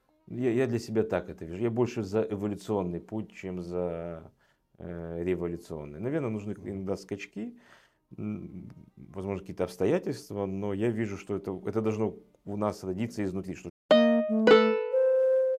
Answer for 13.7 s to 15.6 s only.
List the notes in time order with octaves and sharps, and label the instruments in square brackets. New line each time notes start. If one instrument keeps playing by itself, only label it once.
[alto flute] A#3 [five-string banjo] D#5
[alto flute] A3
[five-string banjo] A4 B4
[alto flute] C5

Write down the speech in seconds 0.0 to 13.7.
Я, я для себя так это вижу. Я больше за эволюционный путь, чем за э, революционный. Наверное, нужны иногда скачки, возможно, какие-то обстоятельства, но я вижу, что это, это должно у нас родиться изнутри, что